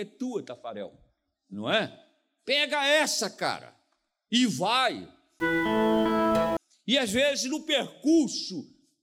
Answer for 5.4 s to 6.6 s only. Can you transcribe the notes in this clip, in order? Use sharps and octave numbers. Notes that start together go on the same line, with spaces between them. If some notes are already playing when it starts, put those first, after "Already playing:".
Already playing: E3 B4
A3
E4
E3